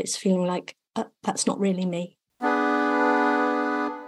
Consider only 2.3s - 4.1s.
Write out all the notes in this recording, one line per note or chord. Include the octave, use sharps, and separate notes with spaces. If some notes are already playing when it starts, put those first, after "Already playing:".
B3 D4 G#4 B4